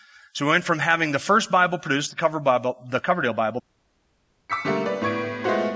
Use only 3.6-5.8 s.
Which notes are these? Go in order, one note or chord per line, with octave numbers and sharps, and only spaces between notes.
D6 E6 B6 C#7
D3 G3 A3 A#3
B4 D5
A2 B3 C#6 G#6 D7
G#3 A3 B3 F4 F#4 C5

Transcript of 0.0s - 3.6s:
So we went from having the first Bible produced, the cover Bible, the Coverdale Bible,